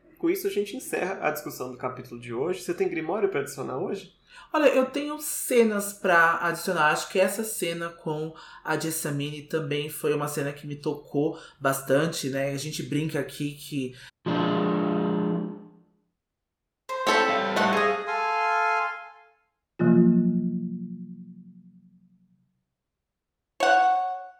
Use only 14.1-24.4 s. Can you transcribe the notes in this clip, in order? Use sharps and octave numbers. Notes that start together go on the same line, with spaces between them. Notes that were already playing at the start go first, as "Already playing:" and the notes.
F3 G#3 D4
C5
C4 A4 C#5 G5 B5
G3 F5
A3 D#4 C5 F#5
G#4 D#5 F5
A4 F5 G#5 C6
C3 F3 F#3 A#3 F4
C#5 F#5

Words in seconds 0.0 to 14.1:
Com isso a gente encerra a discussão do capítulo de hoje. Você tem Grimório para adicionar hoje? Olha, eu tenho cenas para adicionar. Acho que essa cena com a Jessamine também foi uma cena que me tocou bastante, né? A gente brinca aqui que